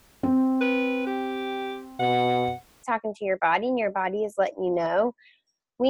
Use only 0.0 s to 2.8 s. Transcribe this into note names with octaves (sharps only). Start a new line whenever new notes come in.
C4
B4
G4
B2 F#5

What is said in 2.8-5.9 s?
talking to your body and your body is letting you know we